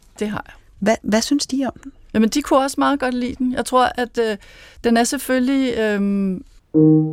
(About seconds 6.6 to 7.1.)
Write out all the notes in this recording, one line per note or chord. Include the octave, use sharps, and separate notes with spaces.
D#3